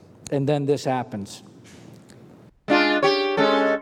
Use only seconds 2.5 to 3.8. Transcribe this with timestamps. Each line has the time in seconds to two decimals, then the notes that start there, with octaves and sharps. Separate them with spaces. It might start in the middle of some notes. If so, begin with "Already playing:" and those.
2.68 G#3 D4 F4
3.03 G4 C#5
3.37 G#3 C#4 A4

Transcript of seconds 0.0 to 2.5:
and then this happens.